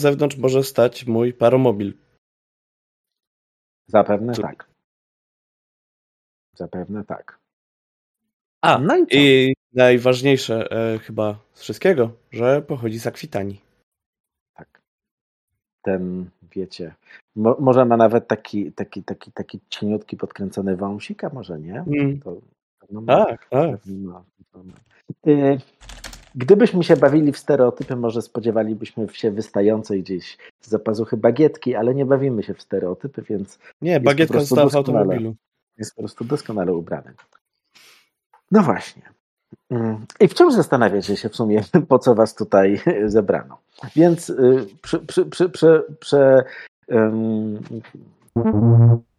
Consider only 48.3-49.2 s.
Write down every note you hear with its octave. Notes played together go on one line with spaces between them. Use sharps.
A#2
A3
G#2
A#2